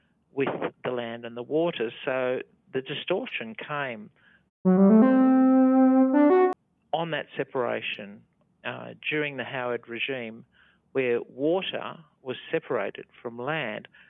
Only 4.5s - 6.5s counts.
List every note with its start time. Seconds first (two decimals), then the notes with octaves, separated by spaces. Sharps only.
4.65 F#3
4.77 G3
4.90 A3
5.02 C4
6.13 D4
6.30 F#4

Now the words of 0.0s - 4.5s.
with the land and the waters. So the distortion came